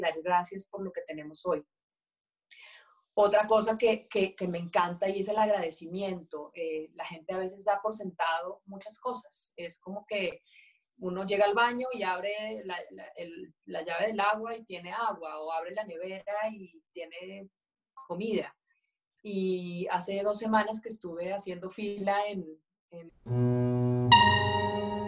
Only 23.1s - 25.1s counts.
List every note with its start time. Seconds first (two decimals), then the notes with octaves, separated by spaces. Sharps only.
23.28 B2
24.12 G2 G#3 A#5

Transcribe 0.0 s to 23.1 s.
dar gracias por lo que tenemos hoy. Otra cosa que, que, me encanta y es el agradecimiento. Eh, la gente a veces da por sentado muchas cosas. Es como que uno llega al baño y abre la, la, llave del agua y tiene agua, o abre la nevera y tiene comida. Y hace dos semanas que estuve haciendo fila en, en